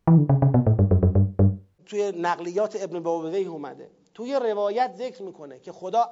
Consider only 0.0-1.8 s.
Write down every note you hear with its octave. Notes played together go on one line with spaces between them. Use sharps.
E3
D3
C#3
C#3
B2
A2
G2
F#2
F#2
G2
G2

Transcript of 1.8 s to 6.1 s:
توی نقلیات ابن بابوی اومده. توی روایت ذکر می‌کنه که خدا